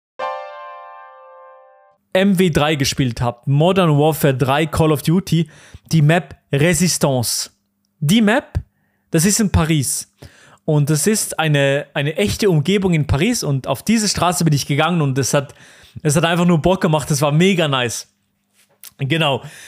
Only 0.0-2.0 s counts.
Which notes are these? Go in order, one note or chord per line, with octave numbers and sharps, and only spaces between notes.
C5 D5 F5 G5 A5 C6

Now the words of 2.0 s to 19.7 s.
MW3 gespielt habt, Modern Warfare 3 Call of Duty, die Map Resistance. Die Map, das ist in Paris. Und das ist eine, eine echte Umgebung in Paris. Und auf diese Straße bin ich gegangen und es hat es hat einfach nur Bock gemacht, das war mega nice. Genau.